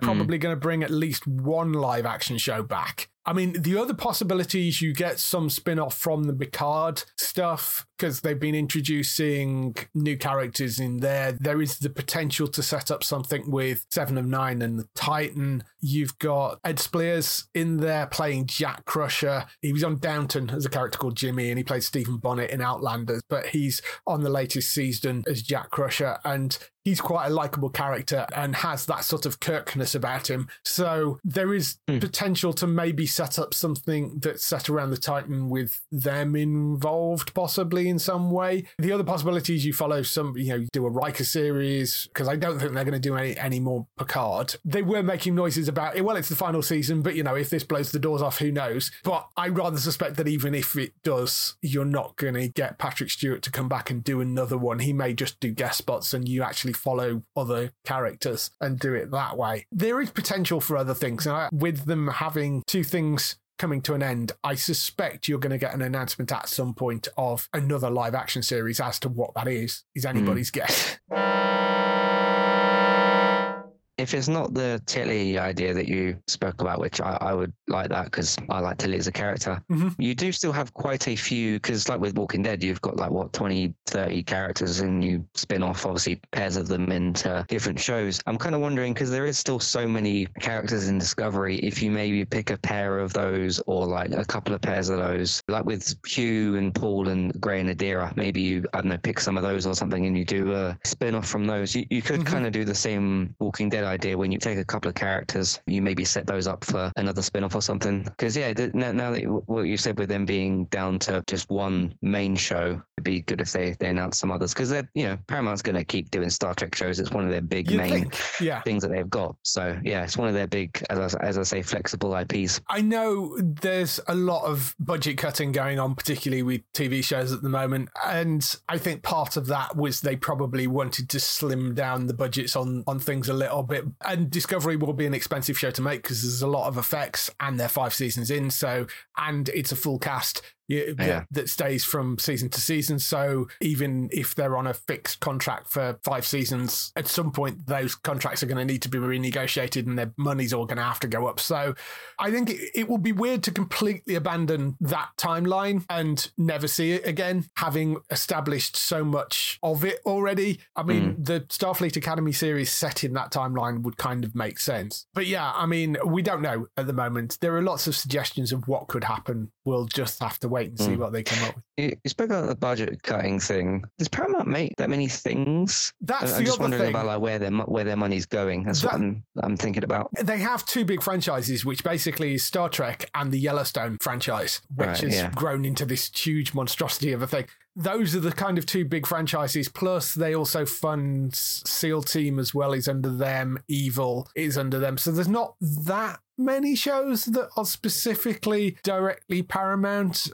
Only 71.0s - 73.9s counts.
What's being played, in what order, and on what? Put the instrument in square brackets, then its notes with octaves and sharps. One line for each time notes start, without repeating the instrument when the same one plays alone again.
[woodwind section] D#3 E3 F#3 G3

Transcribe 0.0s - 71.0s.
probably going to bring at least one live action show back. I mean, the other possibilities you get some spin off from the Picard stuff because they've been introducing new characters in there. There is the potential to set up something with Seven of Nine and the Titan. You've got Ed Speleers in there playing Jack Crusher. He was on Downton as a character called Jimmy and he played Stephen Bonnet in Outlanders, but he's on the latest season as Jack Crusher. And he's quite a likable character and has that sort of Kirkness about him. So there is hmm. potential to maybe set up something that's set around the Titan with them involved, possibly in some way. The other possibility is you follow some, you know, you do a Riker series because I don't think they're going to do any any more Picard. They were making noises about it. Well, it's the final season, but you know, if this blows the doors off, who knows? But I rather suspect that even if it does, you're not going to get Patrick Stewart to come back and do another one. He may just do guest spots and you actually follow other characters and do it that way. There is potential for other things. And I, with them having two things coming to an end, I suspect you're going to get an announcement at some point of another live action series as to what that is, is anybody's guess.